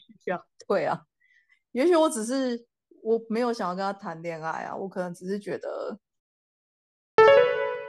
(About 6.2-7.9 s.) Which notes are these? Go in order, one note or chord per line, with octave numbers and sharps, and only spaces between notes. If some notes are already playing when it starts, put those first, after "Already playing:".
A4
C#5
B4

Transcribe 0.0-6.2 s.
这 样对啊。也许我只是我没有想要跟他谈恋爱啊，我可能只是觉得